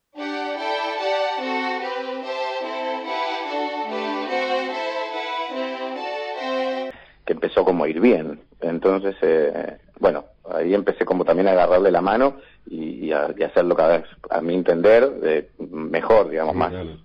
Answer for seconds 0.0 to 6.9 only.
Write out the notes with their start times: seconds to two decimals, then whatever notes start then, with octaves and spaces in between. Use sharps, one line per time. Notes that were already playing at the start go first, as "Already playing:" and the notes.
0.15 D4 G4 D5 F#5
0.57 E4 A4 D5 G5
0.98 G4 D5 F#5 A5
1.39 C4 F#4 A4
1.80 C4 G4 B4
2.22 G4 C5 E5 A5
2.62 C4 E4 A4 C5
3.04 E4 G4 B4 F#5 A5
3.46 D4 F#4 A4
3.87 A3 D4 G4 B4
4.28 C4 F#4 C5 G5
4.70 E4 A4 C5 E5
5.11 E4 B4 F#5
5.52 C4 E4 G4
5.93 F#4 A4 D5 A5
6.34 C4 F#4 C5 E5 G5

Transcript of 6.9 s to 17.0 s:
que empezó como a ir bien. Entonces, eh, bueno, ahí empecé como también a agarrarle la mano y, y a, y hacerlo cada vez, a mi entender, eh, mejor, digamos, Sí, más,